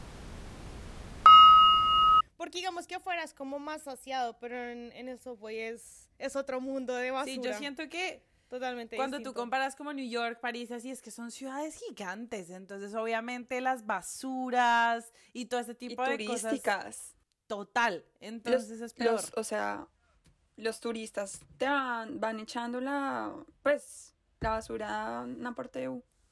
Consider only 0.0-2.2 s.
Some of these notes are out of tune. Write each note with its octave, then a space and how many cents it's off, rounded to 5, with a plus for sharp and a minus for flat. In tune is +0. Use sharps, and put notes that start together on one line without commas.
D#6 +40